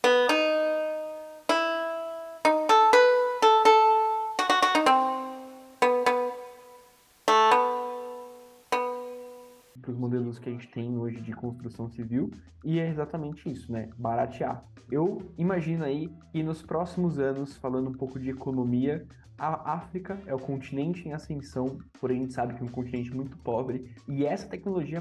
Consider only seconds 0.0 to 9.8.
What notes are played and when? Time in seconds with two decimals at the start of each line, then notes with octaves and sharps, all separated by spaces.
0.04 B3
0.29 D#4
1.49 E4
2.45 D#4
2.69 A4
2.93 B4
3.42 A4
3.65 A4
4.39 F#4
4.50 F#4
4.62 F#4
4.75 D#4
4.86 C4
5.82 B3
6.06 B3
7.28 A3
7.51 B3
8.72 B3